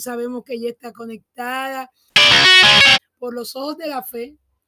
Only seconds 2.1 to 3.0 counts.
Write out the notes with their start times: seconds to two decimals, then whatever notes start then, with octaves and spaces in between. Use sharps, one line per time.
2.17 G#4 D5
2.31 C#2
2.44 F#4
2.63 G#3 C#4
2.81 C4 C#5